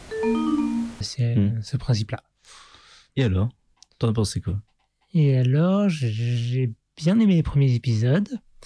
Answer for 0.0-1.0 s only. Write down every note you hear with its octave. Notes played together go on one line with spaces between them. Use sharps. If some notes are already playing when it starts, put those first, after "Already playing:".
A4
A#3
D#4
D4
A#3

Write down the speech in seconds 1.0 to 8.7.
ces- Mm. ce principe-là. Et alors? T'en as pensé quoi? Et alors, j'ai- j'ai bien aimé les premiers épisodes.